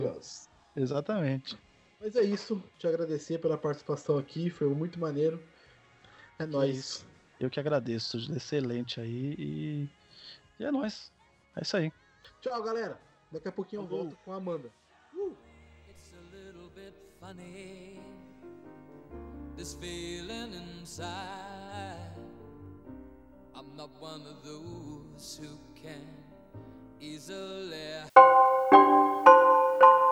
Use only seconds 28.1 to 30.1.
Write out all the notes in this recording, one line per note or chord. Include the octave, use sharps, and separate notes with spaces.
C5 G5 C6
D4 G4 D5 G5 C6
C5 A5 C6
C5 A5 C6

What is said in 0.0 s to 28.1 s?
maravilhosas. Exatamente. Mas é isso. Te agradecer pela participação aqui. Foi muito maneiro. É nóis. Eu que agradeço. Excelente aí. E, e é nóis. É isso aí. Tchau, galera. Daqui a pouquinho eu Falou. volto com a Amanda. It's a little bit funny, this feeling inside. I'm not one of those who can easily